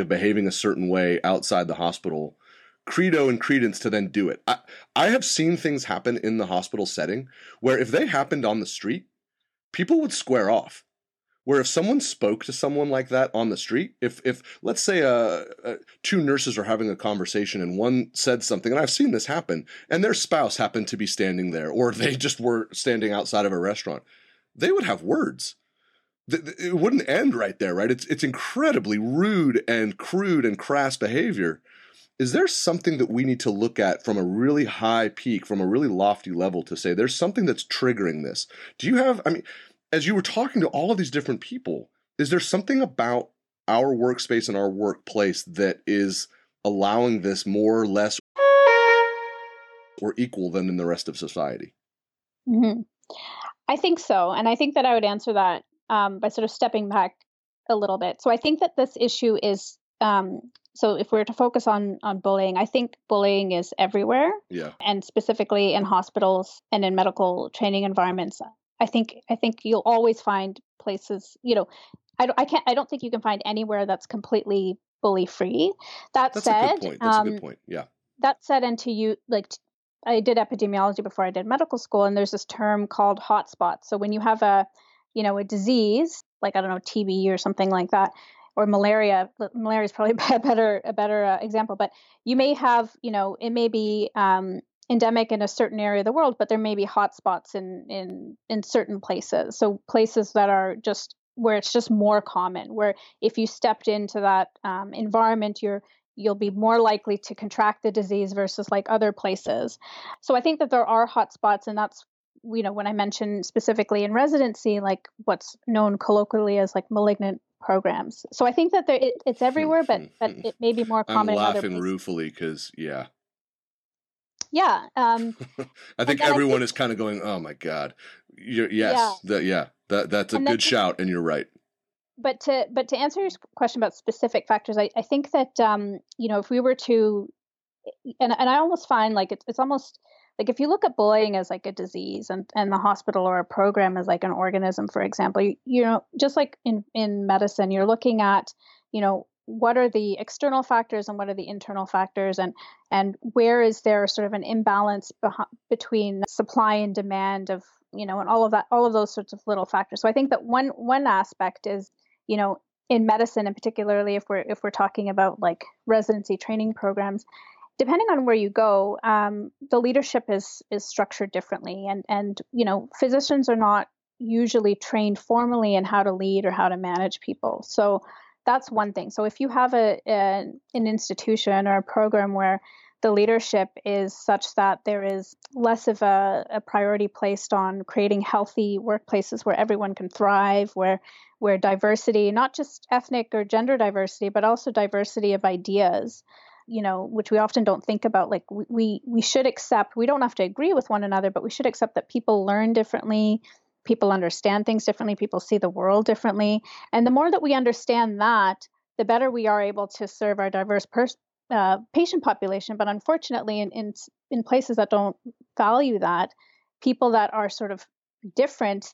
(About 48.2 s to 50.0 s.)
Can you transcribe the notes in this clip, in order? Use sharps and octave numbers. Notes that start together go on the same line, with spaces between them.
C#5
A#4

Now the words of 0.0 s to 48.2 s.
of behaving a certain way outside the hospital credo and credence to then do it. I, I have seen things happen in the hospital setting where if they happened on the street, people would square off. Where if someone spoke to someone like that on the street, if if let's say uh, uh, two nurses are having a conversation and one said something, and I've seen this happen, and their spouse happened to be standing there, or they just were standing outside of a restaurant, they would have words it wouldn't end right there, right? It's it's incredibly rude and crude and crass behavior. Is there something that we need to look at from a really high peak, from a really lofty level to say there's something that's triggering this? Do you have I mean, as you were talking to all of these different people, is there something about our workspace and our workplace that is allowing this more, less,